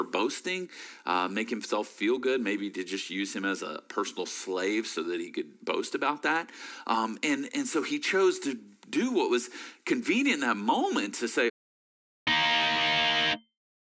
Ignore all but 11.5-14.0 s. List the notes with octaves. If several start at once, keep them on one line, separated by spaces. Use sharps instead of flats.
A#3 D#4